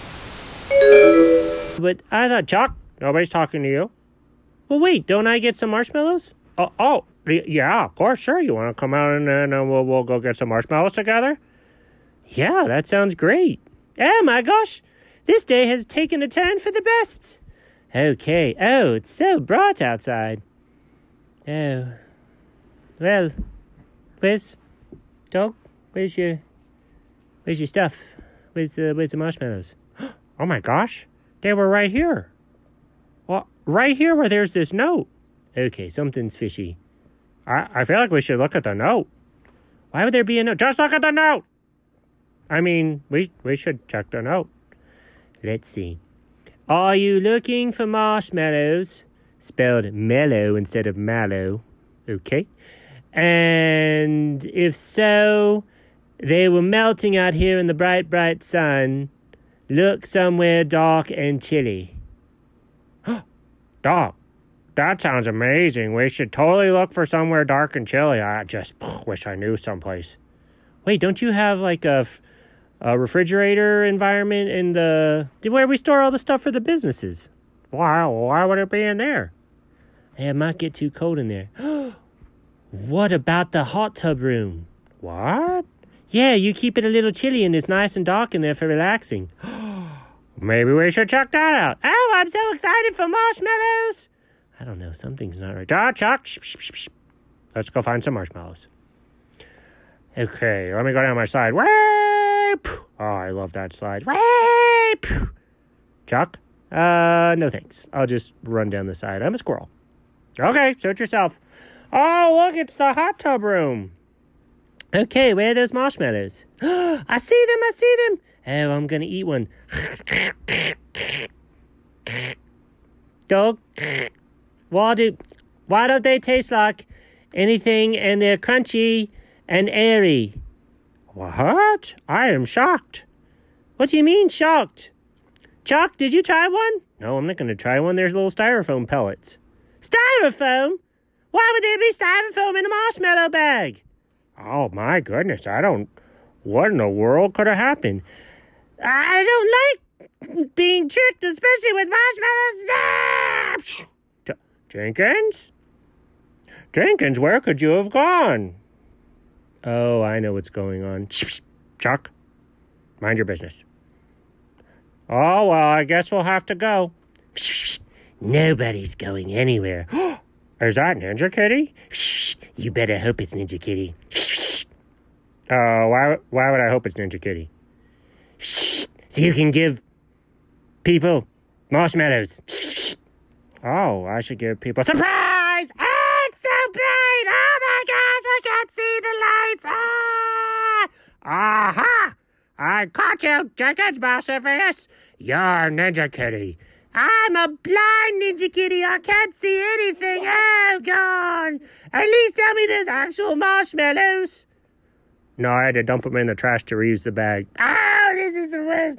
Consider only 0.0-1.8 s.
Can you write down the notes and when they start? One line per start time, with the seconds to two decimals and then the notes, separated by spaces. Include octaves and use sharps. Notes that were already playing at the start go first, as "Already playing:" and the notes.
0.71 C#5
0.81 G#4
0.92 D5
1.03 E4
1.13 B4